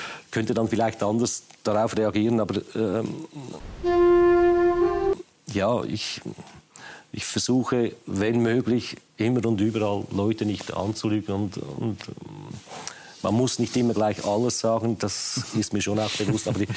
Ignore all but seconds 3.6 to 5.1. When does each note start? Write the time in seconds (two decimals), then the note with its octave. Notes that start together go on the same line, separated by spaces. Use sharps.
3.83 F4
4.81 G4